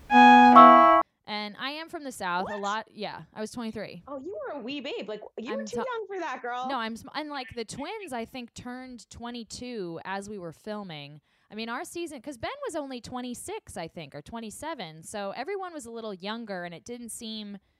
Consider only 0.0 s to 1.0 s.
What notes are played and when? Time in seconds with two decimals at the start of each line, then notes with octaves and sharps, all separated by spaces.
0.12 B3 G#5
0.55 E4 F5 C#6 E6